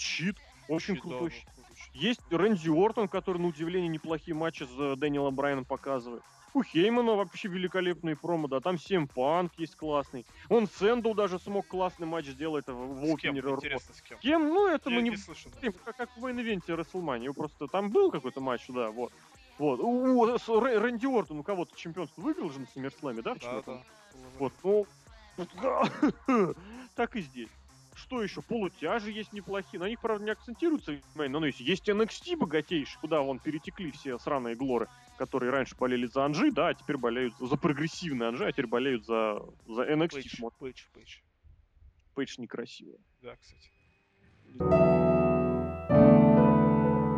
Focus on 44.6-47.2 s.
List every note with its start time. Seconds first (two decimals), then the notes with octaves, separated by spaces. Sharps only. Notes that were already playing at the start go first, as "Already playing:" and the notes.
Already playing: E2 D3 F#3 B3
44.71 E5
45.89 E2 D3 A3 D5
46.37 B4
46.85 B4